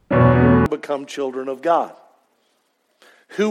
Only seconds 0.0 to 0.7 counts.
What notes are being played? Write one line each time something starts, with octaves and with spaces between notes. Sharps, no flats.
E2 B2 F#3 D4
C#4
B3
A3 C#4